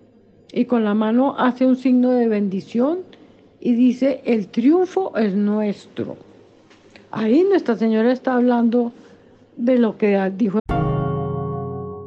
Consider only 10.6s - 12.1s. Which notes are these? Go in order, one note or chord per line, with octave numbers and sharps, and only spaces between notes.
F#2 C3 D#3 G#4 F5 C#6